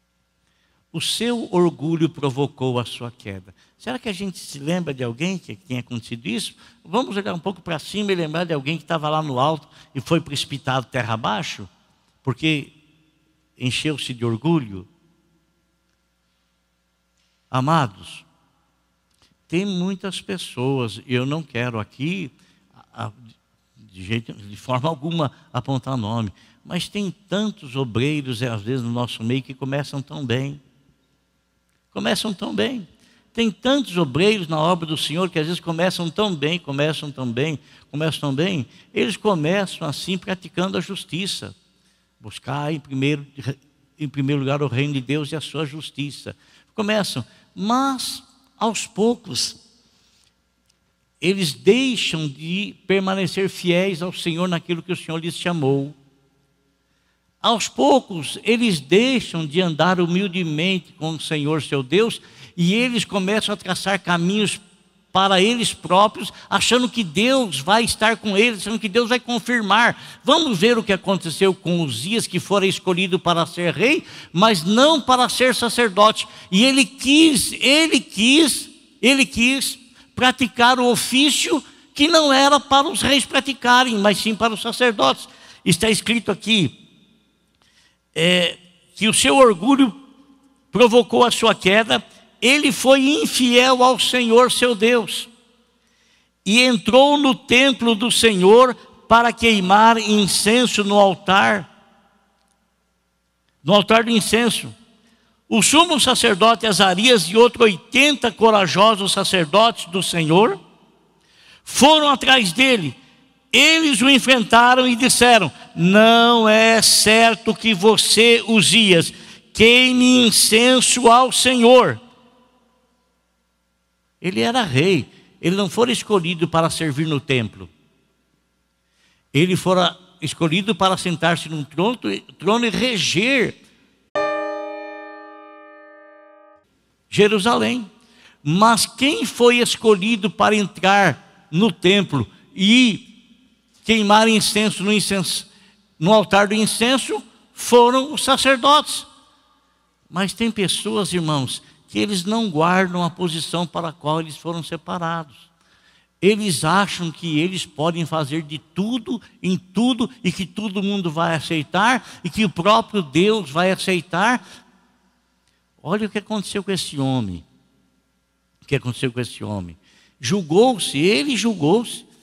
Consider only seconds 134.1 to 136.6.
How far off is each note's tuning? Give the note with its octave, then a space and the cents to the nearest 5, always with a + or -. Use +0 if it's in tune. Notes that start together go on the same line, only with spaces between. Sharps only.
D#4 +0 G#4 +0 D5 +20